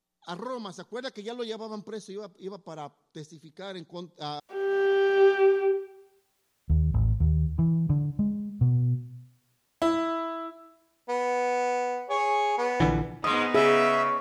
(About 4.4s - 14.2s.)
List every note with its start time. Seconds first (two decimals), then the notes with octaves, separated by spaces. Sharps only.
4.55 G4
6.70 D#2
6.94 A1
7.20 D#2
7.59 E3
7.90 D3
8.19 G#3
8.61 B2
9.82 E4
11.09 B3
12.10 G#4 C#5
12.58 B3
12.80 A#1 D3 E3
13.24 G#2 G#3 B3 D#4 D#6
13.54 C#3 G#4 E5